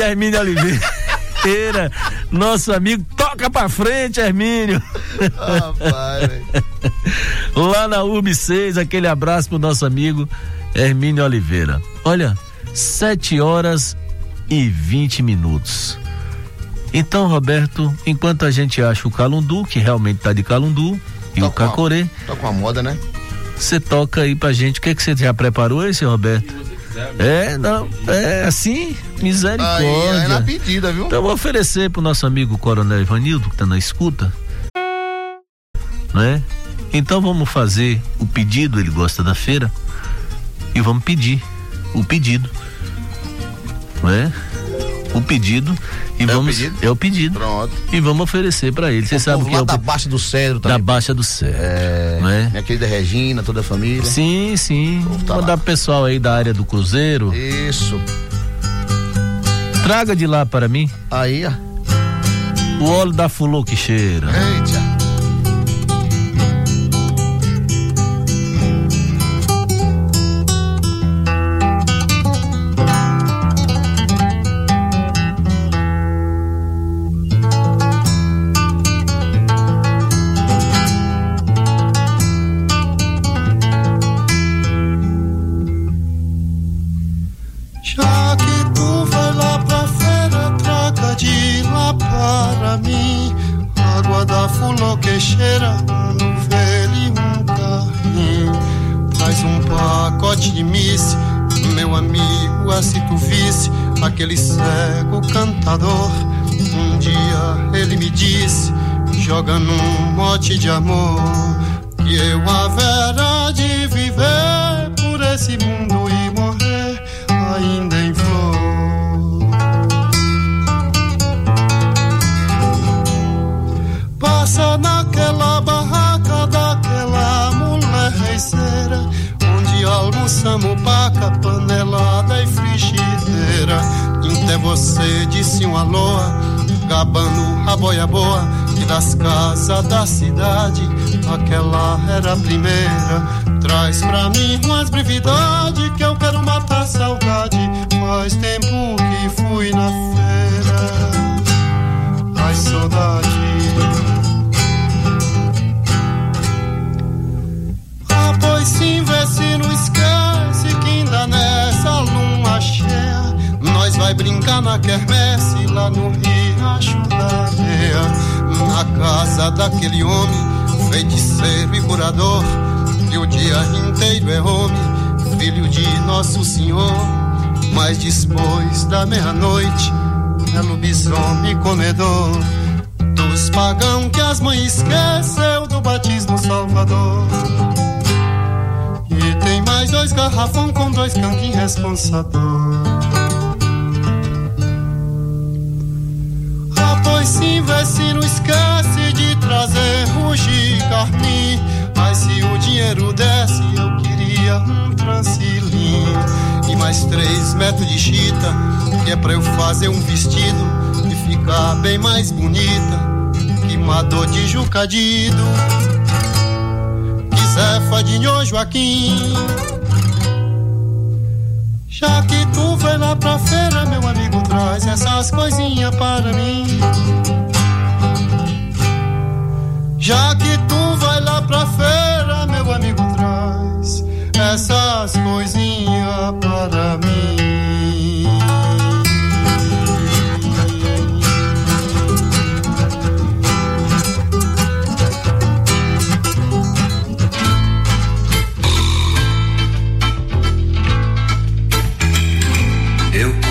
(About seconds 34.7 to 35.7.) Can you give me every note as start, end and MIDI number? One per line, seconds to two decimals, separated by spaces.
34.76 35.34 66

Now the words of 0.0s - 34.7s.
Hermínio Oliveira, nosso amigo, toca pra frente, Hermínio. Rapaz, velho. Lá na UB 6, aquele abraço pro nosso amigo Hermínio Oliveira. Olha, 7 horas e 20 minutos. Então, Roberto, enquanto a gente acha o calundu, que realmente tá de calundu, e Tá o cacorê, Tá com a moda, né? você toca aí pra gente. O que que você já preparou esse, Roberto? É, não, é assim, misericórdia. Aí, é na pedida, viu? Então eu vou oferecer pro nosso amigo Coronel Ivanildo, que tá na escuta,